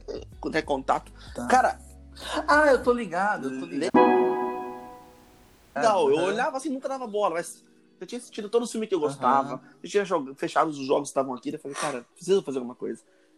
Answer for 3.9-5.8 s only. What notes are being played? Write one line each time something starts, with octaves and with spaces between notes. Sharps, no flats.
B3 D#4 F#4 G#5 B5